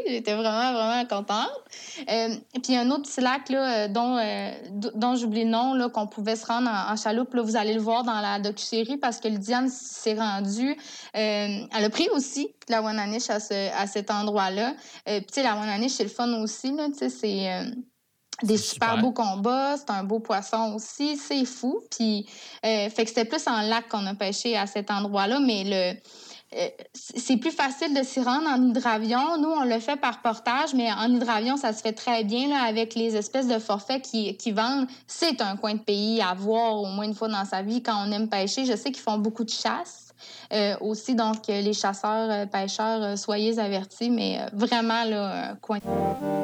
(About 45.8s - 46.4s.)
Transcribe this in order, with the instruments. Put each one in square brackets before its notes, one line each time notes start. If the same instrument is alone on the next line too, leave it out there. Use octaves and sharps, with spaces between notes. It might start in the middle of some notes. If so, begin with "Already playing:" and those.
[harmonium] F2 D#3 G3 A#3
C4
D#3 G3 D4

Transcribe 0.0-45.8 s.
J'étais vraiment, vraiment contente. Euh, puis, un autre petit lac, là, euh, dont, euh, dont j'oublie le nom, là, qu'on pouvait se rendre en, chaloupe. Là, vous allez le voir dans la docu-série parce que Lydiane s'est rendue. elle a pris aussi la wananish à, ce, à cet endroit-là. puis, tu sais, la wananish, c'est le fun aussi, là, tu sais, c'est des super, beaux combats, c'est un beau poisson aussi, c'est fou. Puis, euh, fait que c'était plus en lac qu'on a pêché à cet endroit-là, mais le euh, c'est plus facile de s'y rendre en hydravion. Nous, on le fait par portage, mais en hydravion, ça se fait très bien là, avec les espèces de forfaits qui, qui vendent. C'est un coin de pays à voir au moins une fois dans sa vie quand on aime pêcher. Je sais qu'ils font beaucoup de chasse. Euh, aussi, donc, euh, les chasseurs, euh, pêcheurs, soyez avertis, mais vraiment, là, un coin